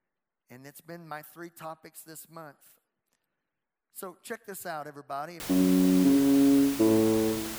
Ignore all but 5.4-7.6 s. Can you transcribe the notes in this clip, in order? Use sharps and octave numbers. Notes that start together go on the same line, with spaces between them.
F#2
C#3
A2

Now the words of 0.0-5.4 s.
And it's been my three topics this month. So check this out, everybody.